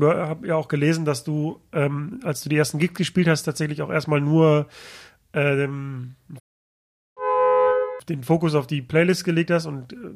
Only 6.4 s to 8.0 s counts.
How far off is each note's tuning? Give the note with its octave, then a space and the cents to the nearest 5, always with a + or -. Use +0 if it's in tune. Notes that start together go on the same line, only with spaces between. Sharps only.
G#4 +30 B4 +45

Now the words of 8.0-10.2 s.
Fokus auf die Playlist gelegt hast und äh,